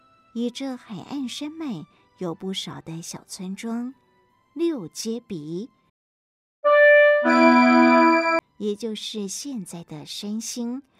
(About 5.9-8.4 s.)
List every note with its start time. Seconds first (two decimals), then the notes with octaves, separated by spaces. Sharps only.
6.65 D5
7.25 B3 E4 D7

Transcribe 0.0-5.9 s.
依着海岸山脉，有不少的小村庄。六街鼻，